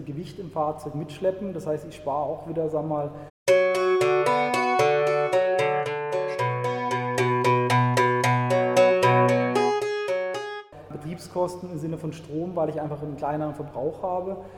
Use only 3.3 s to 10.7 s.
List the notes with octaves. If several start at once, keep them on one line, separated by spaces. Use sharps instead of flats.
F#3
F#4
D3
B3
F#4
D3
F#4
F#3
D3
D3
F#3
B2
B3
B2
B2
B2
B2
B2
B2
F#3
F#3
B2
F#3
G#4
G#4
F#3
G#4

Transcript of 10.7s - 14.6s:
Betriebskosten im Sinne von Strom, weil ich einfach einen kleineren Verbrauch habe.